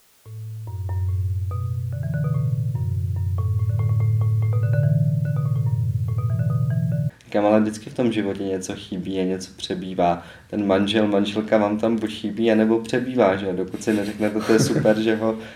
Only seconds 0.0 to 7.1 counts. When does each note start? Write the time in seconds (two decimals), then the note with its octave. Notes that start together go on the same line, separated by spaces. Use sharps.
0.26 A2
0.67 F#2
0.89 F#2
1.09 A2
1.51 B2
1.93 D3
2.03 E3
2.14 D3
2.24 B2
2.34 A2
2.75 F#2
3.17 F#2
3.38 A2
3.59 A2
3.69 D3
3.79 A2
3.90 A2
4.00 A2
4.21 A2
4.42 A2
4.53 B2
4.63 D3
4.73 D3
4.83 E3
5.25 D3
5.36 B2
5.46 A2
5.56 A2
5.66 F#2
6.08 A2
6.19 B2
6.30 E3
6.39 D3
6.50 B2
6.70 E3
6.92 D3